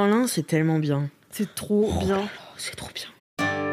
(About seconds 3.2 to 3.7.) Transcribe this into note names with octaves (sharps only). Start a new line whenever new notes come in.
G2 D3 G3 D5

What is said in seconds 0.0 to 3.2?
en lin, c'est tellement bien. C'est trop bien. Oh, c'est trop bien.